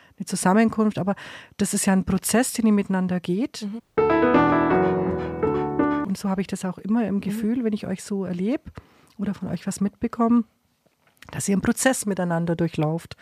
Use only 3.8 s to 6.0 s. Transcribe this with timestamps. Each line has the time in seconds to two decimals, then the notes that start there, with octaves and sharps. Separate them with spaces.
3.97 D2 D3 A4
4.10 E4
4.22 B3
4.34 E1 E2 B2 D4
4.52 E4
4.70 F#1 F#2 E3 F#4
5.06 E1 E2 E3
5.43 D2 D3 A4
5.54 F#4
5.79 D2 D3 D4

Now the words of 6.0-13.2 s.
und so habe ich das auch immer im Gefühl, wenn ich euch so erlebe oder von euch was mitbekomme, dass ihr einen Prozess miteinander durchlauft.